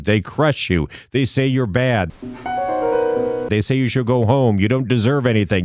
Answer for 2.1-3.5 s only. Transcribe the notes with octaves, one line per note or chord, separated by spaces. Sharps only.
B2
F#5
C#5
D#4 C5
A#4
B4
B2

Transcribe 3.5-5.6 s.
They say you should go home. You don't deserve anything.